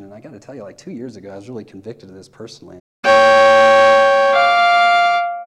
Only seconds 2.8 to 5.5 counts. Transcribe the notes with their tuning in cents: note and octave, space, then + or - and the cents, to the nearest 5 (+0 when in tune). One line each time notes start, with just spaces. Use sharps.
C#5 +0 G5 +0
F5 +0 D6 -10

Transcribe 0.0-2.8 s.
And I got to tell you, like two years ago, I was really convicted of this personally.